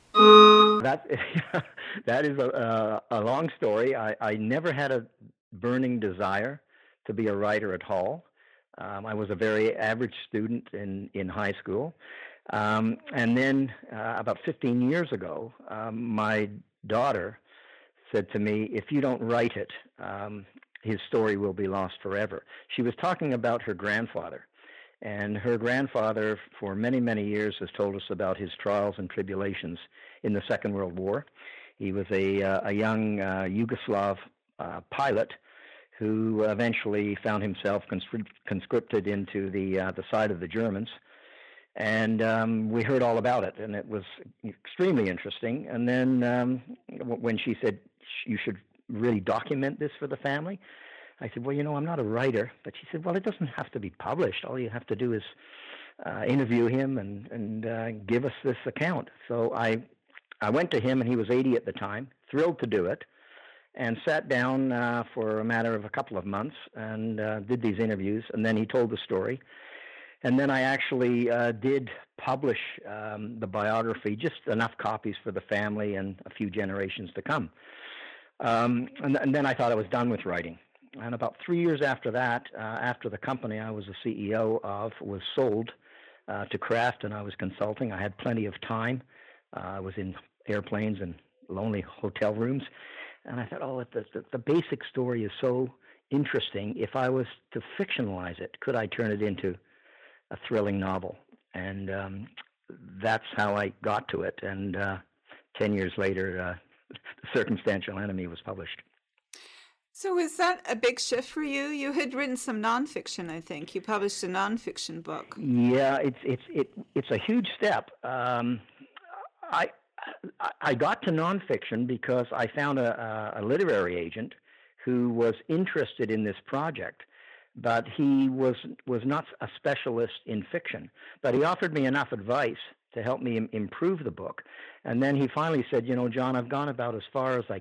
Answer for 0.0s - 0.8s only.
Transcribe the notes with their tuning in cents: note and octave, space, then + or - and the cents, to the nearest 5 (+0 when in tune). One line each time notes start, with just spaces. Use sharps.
G#3 +40 D#6 +0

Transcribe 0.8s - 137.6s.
that that is a, a long story. I, I, never had a burning desire to be a writer at all. Um, I was a very average student in in high school, um, and then uh, about 15 years ago, um, my daughter said to me, If you don't write it, um, his story will be lost forever. She was talking about her grandfather. And her grandfather, for many, many years, has told us about his trials and tribulations in the Second World War. He was a, uh, a young uh, Yugoslav uh, pilot who eventually found himself conscripted into the, uh, the side of the Germans and um, we heard all about it, and it was extremely interesting. And then um, when she said you should really document this for the family, I said, well, you know, I'm not a writer, but she said, well, it doesn't have to be published. All you have to do is uh, interview him and and uh, give us this account. So I I went to him, and he was 80 at the time, thrilled to do it, and sat down uh, for a matter of a couple of months and uh, did these interviews. And then he told the story and then I actually uh, did publish um, the biography, just enough copies for the family and a few generations to come. Um, and, and, then I thought I was done with writing. And about three years after that, uh, after the company I was the CEO of was sold uh, to Kraft and I was consulting, I had plenty of time. Uh, I was in airplanes and lonely hotel rooms. And I thought, oh, the, the, the basic story is so interesting. If I was to fictionalize it, could I turn it into a thrilling novel, and um, that's how I got to it. And uh, ten years later, uh, "The Circumstantial Enemy" was published. So, was that a big shift for you? You had written some nonfiction, I think. You published a nonfiction book. Yeah, it's it's it, it's a huge step. Um, I I got to nonfiction because I found a, a literary agent who was interested in this project but he was was not a specialist in fiction. But he offered me enough advice to help me Im- improve the book. And then he finally said, "You know, John, I've gone about as far as I